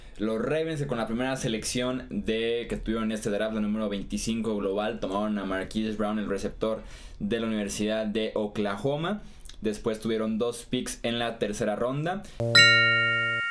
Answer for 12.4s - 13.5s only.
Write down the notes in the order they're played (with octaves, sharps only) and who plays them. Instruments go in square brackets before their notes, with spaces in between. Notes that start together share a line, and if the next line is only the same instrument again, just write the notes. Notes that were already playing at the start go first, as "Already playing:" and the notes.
Already playing: [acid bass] A#2
[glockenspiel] F6 A#6 C#7 F7